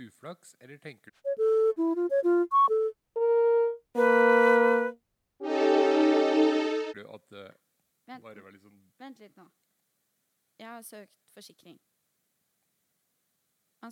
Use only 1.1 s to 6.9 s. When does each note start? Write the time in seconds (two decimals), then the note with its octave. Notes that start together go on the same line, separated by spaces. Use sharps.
1.25 C#5
1.38 A4
1.77 E4
1.96 F4
2.10 C#5
2.24 F4
2.52 C#6
2.69 A4
3.16 A#4
3.96 A#3 B4
5.42 C#4 D#4 G4 A4